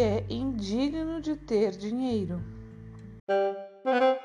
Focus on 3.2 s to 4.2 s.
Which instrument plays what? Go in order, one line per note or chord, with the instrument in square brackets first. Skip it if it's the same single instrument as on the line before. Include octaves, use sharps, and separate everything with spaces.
[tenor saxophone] G3
C4
B3
C4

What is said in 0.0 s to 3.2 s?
é indigno de ter dinheiro.